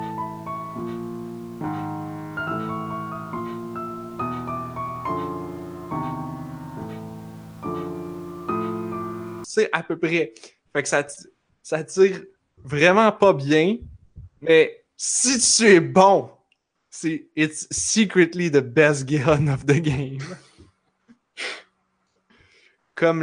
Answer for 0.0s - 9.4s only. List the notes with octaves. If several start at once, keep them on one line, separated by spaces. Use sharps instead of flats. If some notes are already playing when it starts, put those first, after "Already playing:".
Already playing: A2 E3 A5
B5
C#6
A#2 F3
G#2 D#3
F6
A2 E3 E6
C#6
C#6
D#6
A#2 F3 C6
E6
E2 B2 D#6
D6
C#6
F#2 D3 F3 C6
E2 C3 D#3 C#6
A2 E3
F#2 D3 F3 D6
A2 F3 D#6
D6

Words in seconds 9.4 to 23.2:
tires à peu près. Fait que ça, ça tire vraiment pas bien, mais si tu es bon, c'est it's secretly the best gun of the game. comme